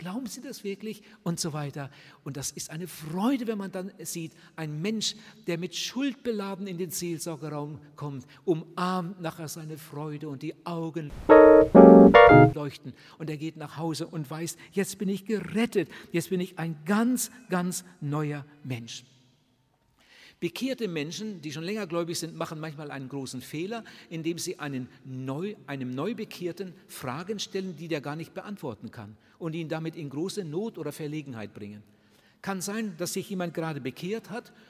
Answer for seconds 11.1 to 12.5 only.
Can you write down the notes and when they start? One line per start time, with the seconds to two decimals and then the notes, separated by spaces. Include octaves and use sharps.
11.29 D#4 A4 A#4 C#5 D#5
11.75 F#3 G#3 A#3 C#4 G4 A4
12.14 A#4 B4 D5 F5 A#5 C#6
12.29 B2 D3 D#4 G#4 F5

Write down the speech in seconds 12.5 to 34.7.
leuchten. Und er geht nach Hause und weiß, jetzt bin ich gerettet, jetzt bin ich ein ganz, ganz neuer Mensch. Bekehrte Menschen, die schon länger gläubig sind, machen manchmal einen großen Fehler, indem sie einen Neu, einem Neubekehrten Fragen stellen, die der gar nicht beantworten kann und ihn damit in große Not oder Verlegenheit bringen. Kann sein, dass sich jemand gerade bekehrt hat